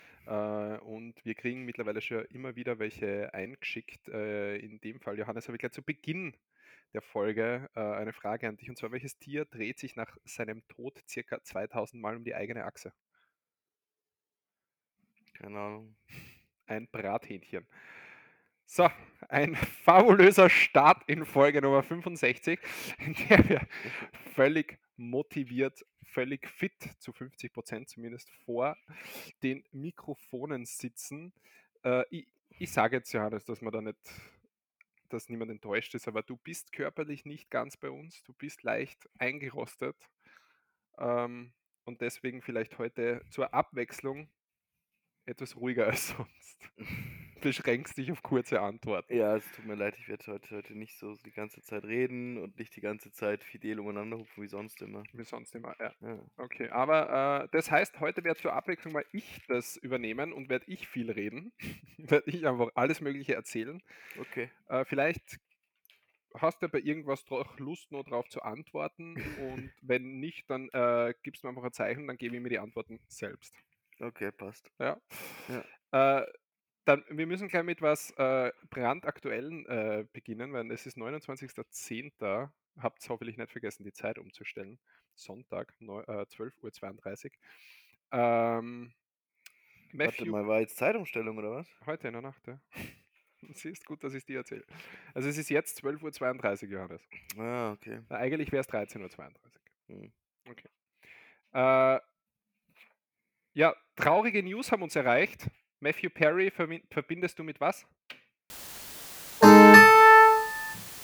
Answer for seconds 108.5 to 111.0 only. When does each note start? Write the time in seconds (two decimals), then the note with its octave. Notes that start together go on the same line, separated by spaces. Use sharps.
109.43 G#3 D#4 A4
109.74 A5 D#6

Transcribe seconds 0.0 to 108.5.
Äh, und wir kriegen mittlerweile schon immer wieder welche eingeschickt. Äh, in dem Fall, Johannes, habe ich gleich zu Beginn der Folge äh, eine Frage an dich. Und zwar, welches Tier dreht sich nach seinem Tod circa 2000 Mal um die eigene Achse? Keine Ahnung. Ein Brathähnchen. So, ein fabulöser Start in Folge Nummer 65, in der wir völlig motiviert, völlig fit zu 50 Prozent zumindest vor den Mikrofonen sitzen. Äh, ich, ich sage jetzt, Johannes, dass man da nicht, dass niemand enttäuscht ist, aber du bist körperlich nicht ganz bei uns, du bist leicht eingerostet ähm, und deswegen vielleicht heute zur Abwechslung etwas ruhiger als sonst. Beschränkst dich auf kurze Antworten. Ja, es tut mir leid, ich werde heute, heute nicht so die ganze Zeit reden und nicht die ganze Zeit fidel umeinander hupfen wie sonst immer. Wie sonst immer, ja. ja. Okay, aber äh, das heißt, heute werde zur Abwechslung mal ich das übernehmen und werde ich viel reden. werde ich einfach alles Mögliche erzählen. Okay. Äh, vielleicht hast du bei irgendwas doch Lust nur darauf zu antworten und wenn nicht, dann äh, gibst du mir einfach ein Zeichen, dann gebe ich mir die Antworten selbst. Okay, passt. Ja. ja. Äh, dann, wir müssen gleich mit was äh, brandaktuellen äh, beginnen, weil es ist 29.10. Habt ihr hoffentlich nicht vergessen, die Zeit umzustellen. Sonntag, äh, 12.32 Uhr. Ähm, Warte mal, war jetzt Zeitumstellung oder was? Heute in der Nacht, ja. Siehst gut, dass ich es dir erzähle. Also es ist jetzt 12.32 Uhr, Johannes. Ah, okay. Na, eigentlich wäre es 13.32 Uhr. Hm. Okay. Äh, ja, traurige News haben uns erreicht. Matthew Perry verbindest du mit was?